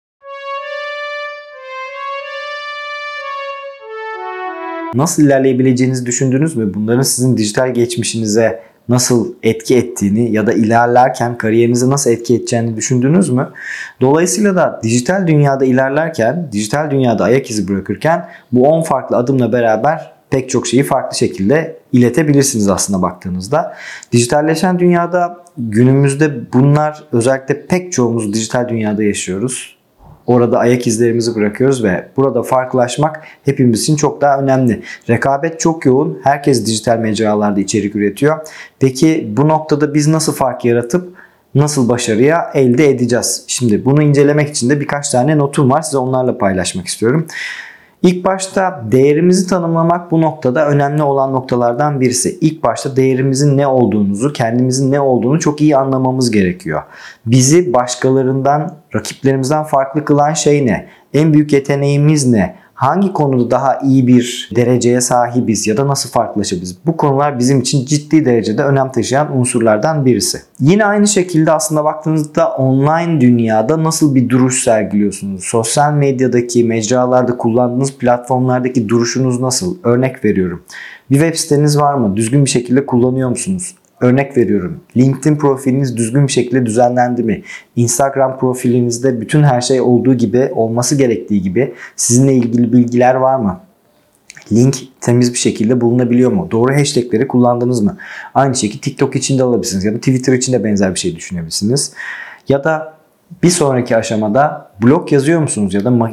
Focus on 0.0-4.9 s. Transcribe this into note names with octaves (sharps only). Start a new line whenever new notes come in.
C#5
D5
C5
C#5
D5
C#5
A4
F#4
E4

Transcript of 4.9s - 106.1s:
nasıl ilerleyebileceğinizi düşündünüz mü? Bunların sizin dijital geçmişinize nasıl etki ettiğini ya da ilerlerken kariyerinize nasıl etki edeceğini düşündünüz mü? Dolayısıyla da dijital dünyada ilerlerken, dijital dünyada ayak izi bırakırken bu 10 farklı adımla beraber pek çok şeyi farklı şekilde iletebilirsiniz aslında baktığınızda. Dijitalleşen dünyada günümüzde bunlar özellikle pek çoğumuz dijital dünyada yaşıyoruz. Orada ayak izlerimizi bırakıyoruz ve burada farklılaşmak hepimiz için çok daha önemli. Rekabet çok yoğun. Herkes dijital mecralarda içerik üretiyor. Peki bu noktada biz nasıl fark yaratıp nasıl başarıya elde edeceğiz? Şimdi bunu incelemek için de birkaç tane notum var. Size onlarla paylaşmak istiyorum. İlk başta değerimizi tanımlamak bu noktada önemli olan noktalardan birisi. İlk başta değerimizin ne olduğunuzu, kendimizin ne olduğunu çok iyi anlamamız gerekiyor. Bizi başkalarından, rakiplerimizden farklı kılan şey ne? En büyük yeteneğimiz ne? Hangi konuda daha iyi bir dereceye sahibiz ya da nasıl farklılaşabiliriz? Bu konular bizim için ciddi derecede önem taşıyan unsurlardan birisi. Yine aynı şekilde aslında baktığınızda online dünyada nasıl bir duruş sergiliyorsunuz? Sosyal medyadaki, mecralarda kullandığınız platformlardaki duruşunuz nasıl? Örnek veriyorum. Bir web siteniz var mı? Düzgün bir şekilde kullanıyor musunuz? Örnek veriyorum. LinkedIn profiliniz düzgün bir şekilde düzenlendi mi? Instagram profilinizde bütün her şey olduğu gibi, olması gerektiği gibi sizinle ilgili bilgiler var mı? Link temiz bir şekilde bulunabiliyor mu? Doğru hashtagleri kullandınız mı? Aynı şekilde TikTok için de alabilirsiniz ya da Twitter için de benzer bir şey düşünebilirsiniz. Ya da bir sonraki aşamada blog yazıyor musunuz ya da